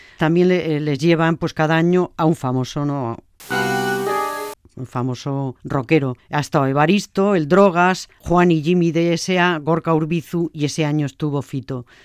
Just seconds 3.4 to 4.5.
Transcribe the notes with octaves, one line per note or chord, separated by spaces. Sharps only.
C2 B3 F#4 G4 F5 G5 F#6
D4 G#4 D5 D#5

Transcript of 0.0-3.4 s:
También eh, les llevan pues cada año a un famoso, ¿no?